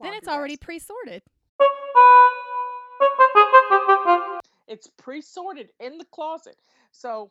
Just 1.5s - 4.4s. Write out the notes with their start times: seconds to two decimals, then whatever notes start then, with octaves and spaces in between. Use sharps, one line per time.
1.60 C#5
1.96 B4
3.01 C#5
3.19 C5
3.36 G#4
3.53 C5
3.71 G4
3.88 G4
4.06 F4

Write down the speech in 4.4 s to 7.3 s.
It's pre-sorted in the closet. So